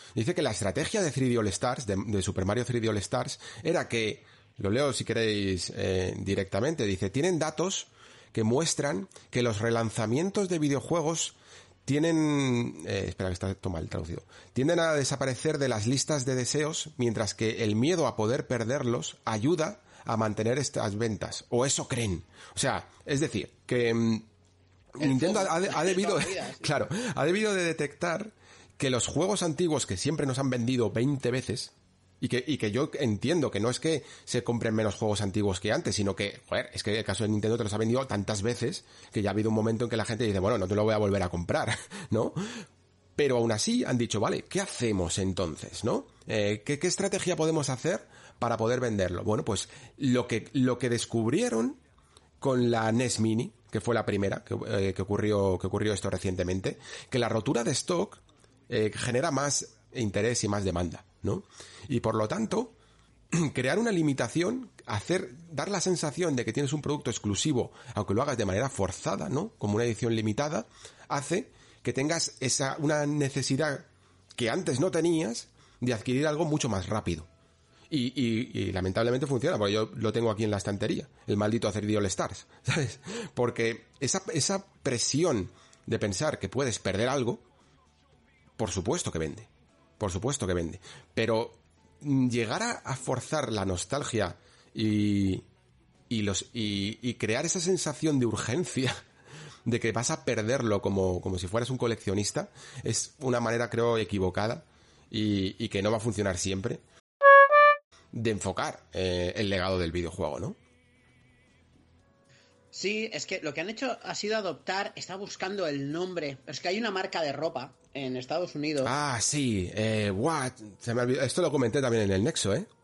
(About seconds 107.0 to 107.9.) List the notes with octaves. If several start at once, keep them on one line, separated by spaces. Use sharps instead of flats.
C#5
D5